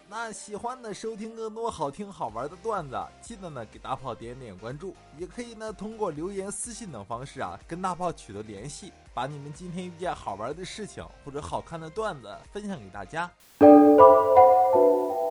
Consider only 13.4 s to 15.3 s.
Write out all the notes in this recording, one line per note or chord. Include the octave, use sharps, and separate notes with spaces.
D4 A4 D5 G5
A4 C5 E5 B5 D6
C5 F#5 B5
D4 F#4 B4 E5 A5
B4 E5 G5